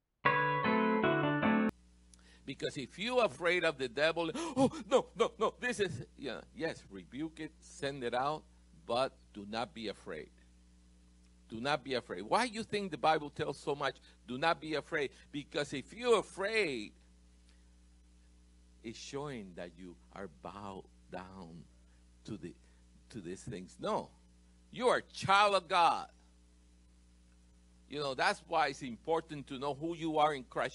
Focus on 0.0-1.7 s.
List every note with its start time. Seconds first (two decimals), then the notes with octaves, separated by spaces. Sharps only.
0.25 D3 B4 C#5
0.64 F#3 A3 C4 A4 B4
1.03 D3 E4 F#4
1.23 D4
1.43 F#3 A3 C4 D4 E4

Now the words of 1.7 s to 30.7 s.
Because if you're afraid of the devil, oh no, no, no, this is yeah, yes, rebuke it, send it out, but do not be afraid. Do not be afraid. Why you think the Bible tells so much? Do not be afraid. Because if you're afraid, it's showing that you are bowed down to the to these things. No. You are child of God. You know, that's why it's important to know who you are in Christ.